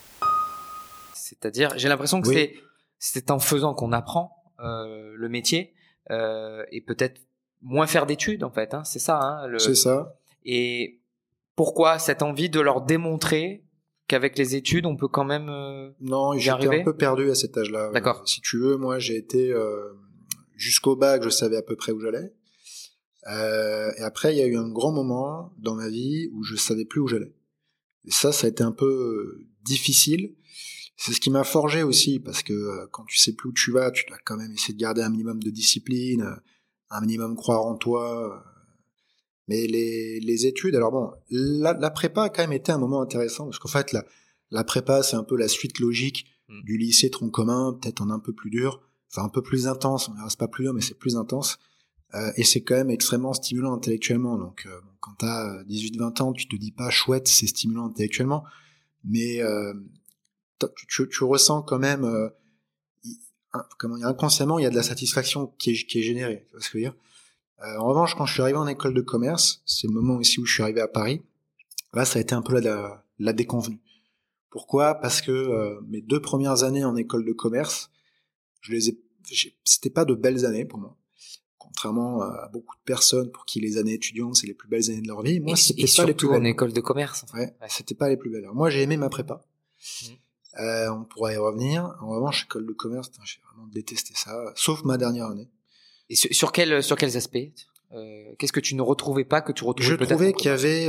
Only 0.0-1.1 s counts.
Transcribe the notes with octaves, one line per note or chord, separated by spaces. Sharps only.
D#6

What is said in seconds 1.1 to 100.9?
C'est-à-dire, j'ai l'impression que oui. c'est c'est en faisant qu'on apprend euh, le métier et peut-être moins faire d'études en fait. Hein, c'est ça. Hein, le... C'est ça. Et pourquoi cette envie de leur démontrer qu'avec les études, on peut quand même euh, Non, j'étais un peu perdu à cet âge-là. D'accord. Si tu veux, moi, j'ai été euh, jusqu'au bac, je savais à peu près où j'allais. Euh, et après, il y a eu un grand moment dans ma vie où je savais plus où j'allais. Et ça, ça a été un peu difficile. C'est ce qui m'a forgé aussi, parce que quand tu sais plus où tu vas, tu dois quand même essayer de garder un minimum de discipline, un minimum croire en toi Mais les, les études, alors bon, la, la, prépa a quand même été un moment intéressant parce qu'en fait, la, la prépa, c'est un peu la suite logique mm. du lycée tronc commun, peut-être en un peu plus dur, enfin un peu plus intense. On reste pas plus dur, mais c'est plus intense. Euh, et c'est quand même extrêmement stimulant intellectuellement. Donc, euh, quand t'as 18-20 ans, tu te dis pas chouette, c'est stimulant intellectuellement, mais euh, tu, tu, ressens quand même, euh, comment inconsciemment, il y a de la satisfaction qui est, qui est générée. Tu vois ce que je veux dire? euh, en revanche, quand je suis arrivé en école de commerce, c'est le moment aussi où je suis arrivé à Paris, là, ça a été un peu la, la déconvenue. Pourquoi? Parce que euh, mes deux premières années en école de commerce, je les ai, c'était pas de belles années pour moi. Contrairement à beaucoup de personnes pour qui les années étudiantes c'est les plus belles années de leur vie, moi c'était pas les plus belles. en école de commerce. Ouais, c'était pas les plus belles. moi j'ai aimé ma prépa. Mmh. Euh, on pourrait y revenir. En revanche, école de commerce, j'ai vraiment détesté ça, sauf ma dernière année. Et sur, sur, quel, sur quels aspects? Euh, Qu'est-ce que tu ne retrouvais pas que tu retrouvais Je trouvais qu'il y avait